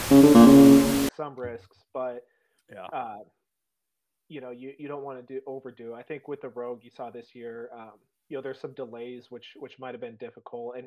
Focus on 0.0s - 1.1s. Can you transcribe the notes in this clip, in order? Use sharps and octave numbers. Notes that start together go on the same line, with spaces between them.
C#3
D3
A#2
C#3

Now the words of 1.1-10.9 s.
some risks, but yeah, uh, you know, you, you don't want to do overdo. I think with the Rogue, you saw this year, um, you know, there's some delays which which might have been difficult, and,